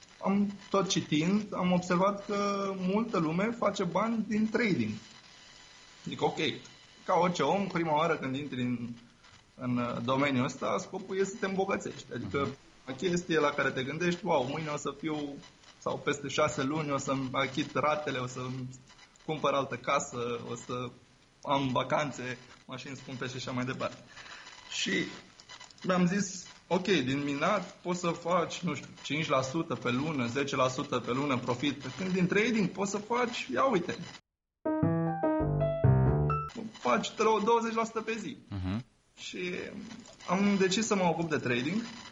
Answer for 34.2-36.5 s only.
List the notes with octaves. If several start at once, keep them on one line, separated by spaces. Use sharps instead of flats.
D#4
E3
G5
D#4
G1
E5
C2
D2
E6